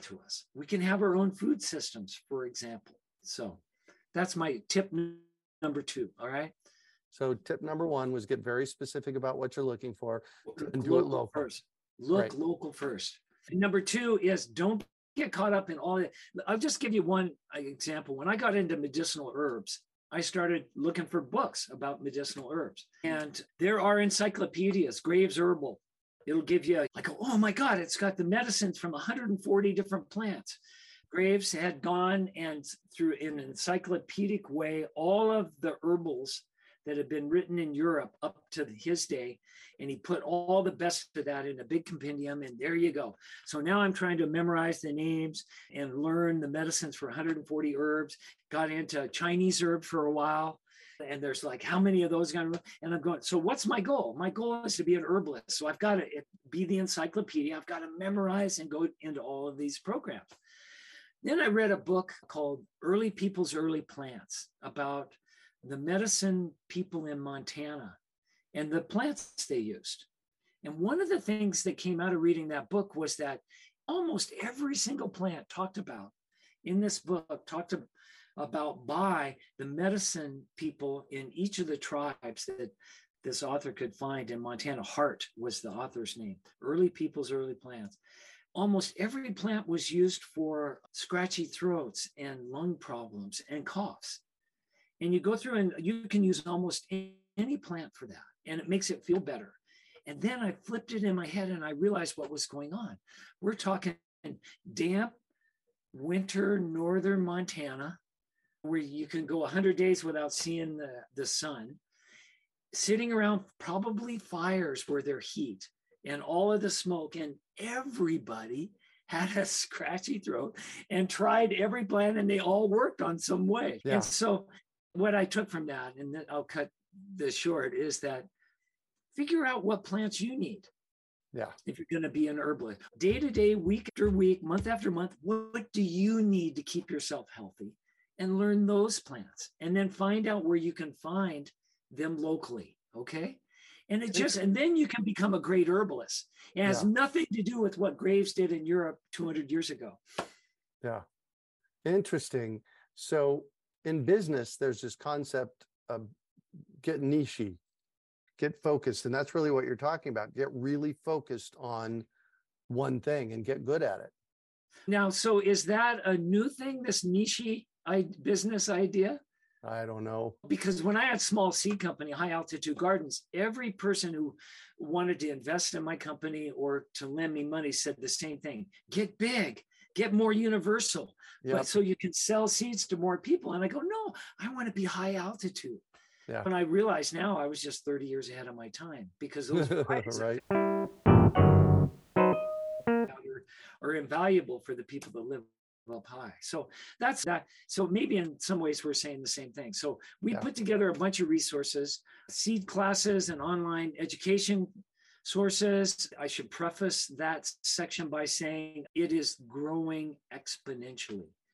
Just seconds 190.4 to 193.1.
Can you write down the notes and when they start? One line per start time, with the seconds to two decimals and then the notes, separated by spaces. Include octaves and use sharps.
190.51 G3 E4
191.06 A1 E2 G2 A#2 D5 E5
191.35 G1 F#2 D#3 C#5 F#5
192.16 F#3 D#4 B4 C5 A5
192.33 D#5
192.87 A#3